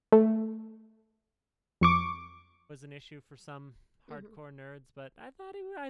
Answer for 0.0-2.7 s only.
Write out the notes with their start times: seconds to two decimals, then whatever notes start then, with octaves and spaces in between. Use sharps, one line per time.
0.12 A3
1.81 F2 C#6 D6